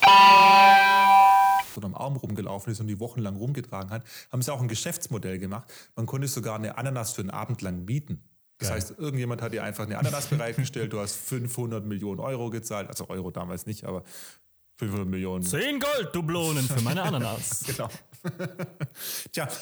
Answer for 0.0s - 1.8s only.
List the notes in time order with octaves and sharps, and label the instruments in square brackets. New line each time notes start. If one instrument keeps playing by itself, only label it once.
[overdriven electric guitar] G5 B5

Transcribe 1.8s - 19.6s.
unterm Arm rumgelaufen ist und die wochenlang rumgetragen hat, haben sie auch ein Geschäftsmodell gemacht. Man konnte sogar eine Ananas für einen Abend lang mieten. Das Geil. heißt, irgendjemand hat dir einfach eine Ananas bereitgestellt, du hast 500 Millionen Euro gezahlt, also Euro damals nicht, aber 500 Millionen Zehn Golddublonen für meine Ananas. Genau. Tja,